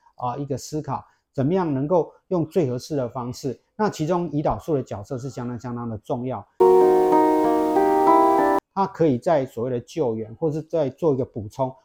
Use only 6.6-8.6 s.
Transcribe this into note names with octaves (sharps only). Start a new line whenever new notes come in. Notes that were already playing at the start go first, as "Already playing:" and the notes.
Already playing: F#3 A#3 C4 F4 A#4
D#4
D#4
A#3
G4
E4
D4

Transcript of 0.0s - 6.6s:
啊一个思考，怎么样能够用最合适的方式。那其中胰岛素的角色是相当相当的重要，